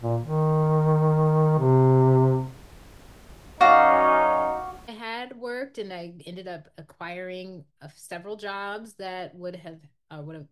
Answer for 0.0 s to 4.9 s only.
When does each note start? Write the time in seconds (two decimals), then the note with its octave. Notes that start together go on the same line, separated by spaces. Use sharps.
0.03 A#2
0.21 D#3
1.59 C3
3.61 F#2 C#4 D#4 F#4 D5 F5